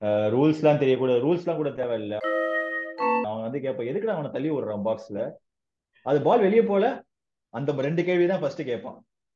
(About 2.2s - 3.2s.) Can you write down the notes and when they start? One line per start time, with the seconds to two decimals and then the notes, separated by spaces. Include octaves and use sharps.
2.21 E4 C5 D#5
2.98 A#3 C#4 B4 A5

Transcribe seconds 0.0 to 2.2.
ரூல்ஸ்லாம் தெரியக்கூட ரூல்ஸ்லாம் கூட தேவையில்லை.